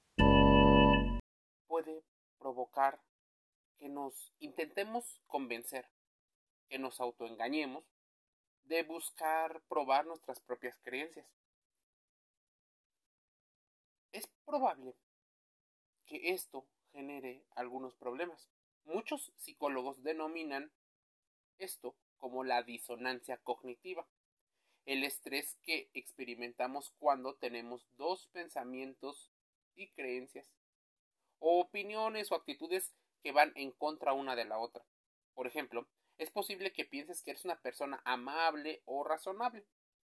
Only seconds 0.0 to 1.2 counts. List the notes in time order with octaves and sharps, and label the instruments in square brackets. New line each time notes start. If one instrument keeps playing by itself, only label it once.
[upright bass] F#1 A#3 [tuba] C#2 [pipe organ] D5 A5 B5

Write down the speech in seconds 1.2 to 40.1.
puede provocar que nos intentemos convencer, que nos autoengañemos, de buscar probar nuestras propias creencias. Es probable que esto genere algunos problemas. Muchos psicólogos denominan esto como la disonancia cognitiva, el estrés que experimentamos cuando tenemos dos pensamientos y creencias, o opiniones o actitudes que van en contra una de la otra. Por ejemplo, es posible que pienses que eres una persona amable o razonable.